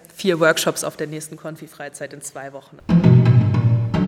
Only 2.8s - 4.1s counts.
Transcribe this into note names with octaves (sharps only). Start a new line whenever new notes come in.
E3 F3
G2 B2
A#2
G#2
A#2
D3 F#3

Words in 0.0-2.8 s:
vier Workshops auf der nächsten Konfi-Freizeit in zwei Wochen.